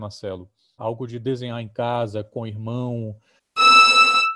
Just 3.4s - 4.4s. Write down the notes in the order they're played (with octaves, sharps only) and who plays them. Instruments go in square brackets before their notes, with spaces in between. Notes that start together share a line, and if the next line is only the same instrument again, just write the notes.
[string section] E6